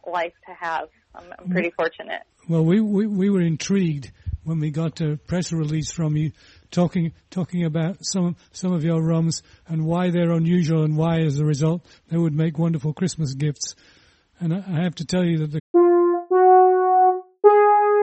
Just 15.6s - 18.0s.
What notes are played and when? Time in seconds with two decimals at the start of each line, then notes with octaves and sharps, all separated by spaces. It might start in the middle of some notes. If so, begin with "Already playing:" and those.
15.74 F4
16.30 F#4
17.44 G#4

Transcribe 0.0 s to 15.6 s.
life to have. I'm, I'm pretty fortunate. Well, we, we we were intrigued when we got a press release from you talking talking about some some of your rums and why they're unusual and why, as a result, they would make wonderful Christmas gifts. And I I have to tell you that the